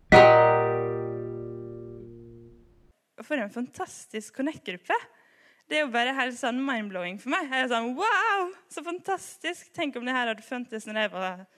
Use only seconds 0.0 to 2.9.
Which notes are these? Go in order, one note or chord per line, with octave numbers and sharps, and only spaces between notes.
A#2 G3 F#4 G4 A#4 D#5 F#5 B6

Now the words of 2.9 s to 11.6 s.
for en fantastisk Connect-gruppe Det er jo bare helt sånn mind-blowing for meg. Jeg er sånn, wow, Så fantastisk! Tenk om det her hadde funtes når jeg var